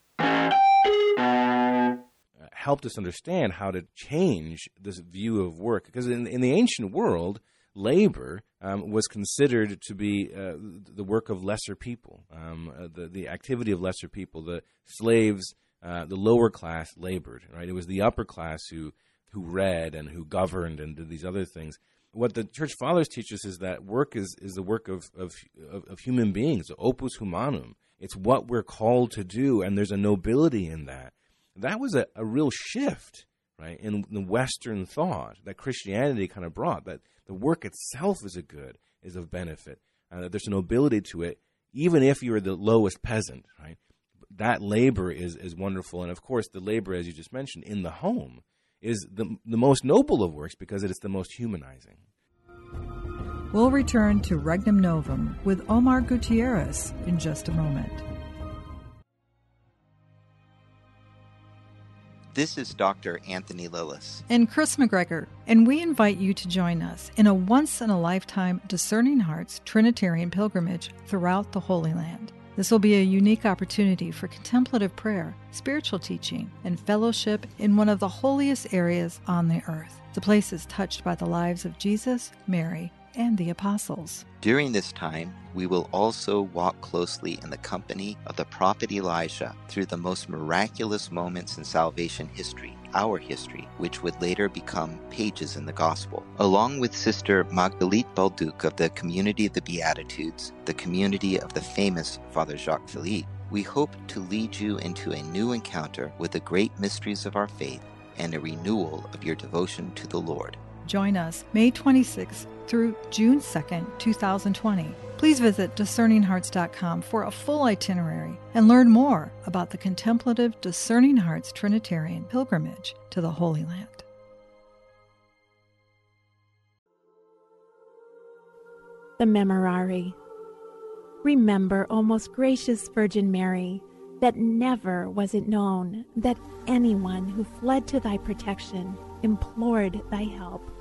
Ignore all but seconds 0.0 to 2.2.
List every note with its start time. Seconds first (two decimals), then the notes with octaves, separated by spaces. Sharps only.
0.20 E3 C#4
0.52 G5
0.86 G#4
1.18 B2